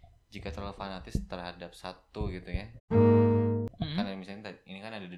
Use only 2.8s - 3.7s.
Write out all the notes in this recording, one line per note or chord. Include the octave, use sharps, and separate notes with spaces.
G#2 A#3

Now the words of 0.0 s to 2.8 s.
jika terlalu fanatis terhadap satu gitu ya.